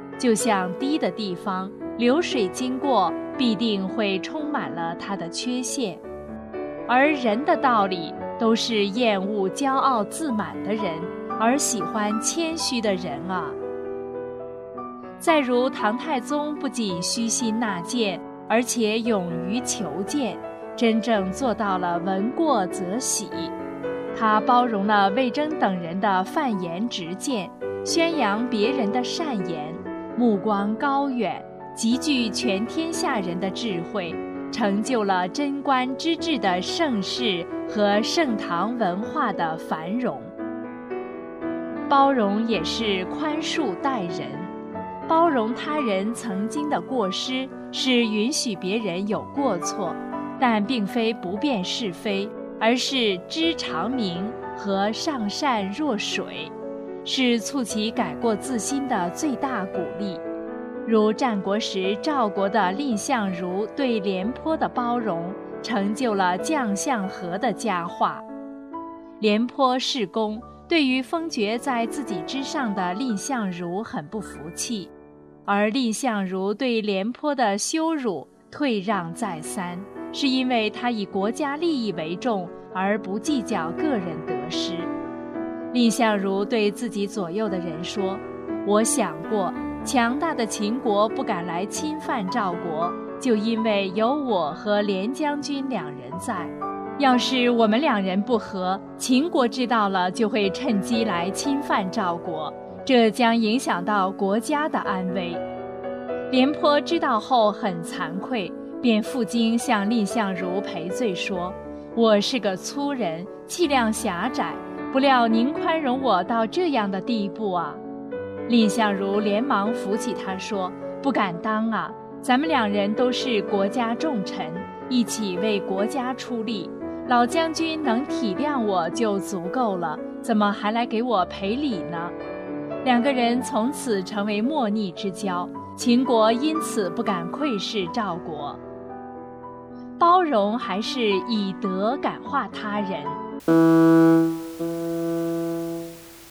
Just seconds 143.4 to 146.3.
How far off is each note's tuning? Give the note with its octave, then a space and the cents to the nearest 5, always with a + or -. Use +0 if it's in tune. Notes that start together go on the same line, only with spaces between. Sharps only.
E3 -10
E3 +25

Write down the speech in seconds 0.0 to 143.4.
就像低的地方，流水经过，必定会充满了它的缺陷。而人的道理，都是厌恶骄傲自满的人。而喜欢谦虚的人啊！再如唐太宗，不仅虚心纳谏，而且勇于求见，真正做到了闻过则喜。他包容了魏征等人的犯言直谏，宣扬别人的善言，目光高远，集聚全天下人的智慧，成就了贞观之治的盛世和盛唐文化的繁荣。包容也是宽恕待人，包容他人曾经的过失，是允许别人有过错，但并非不辨是非，而是知常明和上善若水，是促其改过自新的最大鼓励。如战国时赵国的蔺相如对廉颇的包容，成就了将相和的佳话。廉颇是公。对于封爵在自己之上的蔺相如很不服气，而蔺相如对廉颇的羞辱退让再三，是因为他以国家利益为重，而不计较个人得失。蔺相如对自己左右的人说：“我想过，强大的秦国不敢来侵犯赵国，就因为有我和廉将军两人在。要是我们两人不和，秦国知道了就会趁机来侵犯赵国，这将影响到国家的安危。”廉颇知道后很惭愧，便赴京向蔺相如赔罪说：“我是个粗人，气量狭窄。”不料您宽容我到这样的地步啊！蔺相如连忙扶起他说：“不敢当啊，咱们两人都是国家重臣，一起为国家出力，老将军能体谅我就足够了，怎么还来给我赔礼呢？”两个人从此成为莫逆之交，秦国因此不敢窥视赵国。包容还是以德感化他人。